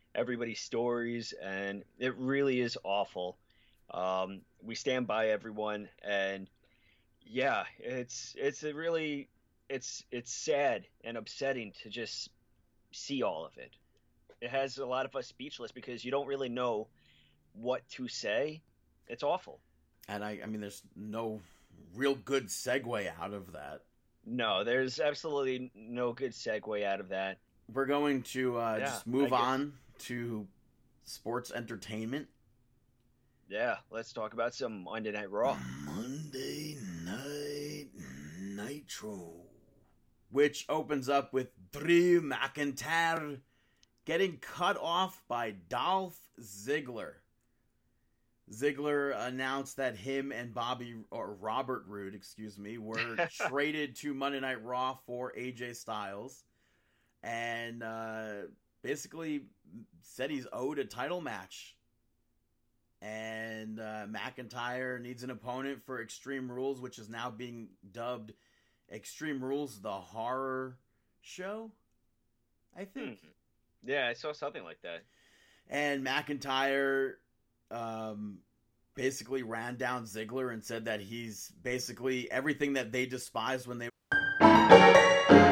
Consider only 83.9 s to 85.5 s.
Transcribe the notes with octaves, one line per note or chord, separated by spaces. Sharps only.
G6
G#1 E2 A3 A4 B5
A#5
F#3 G4 A4 A#4 C#5
C#5 A#6 B6
F#2 F3 G#3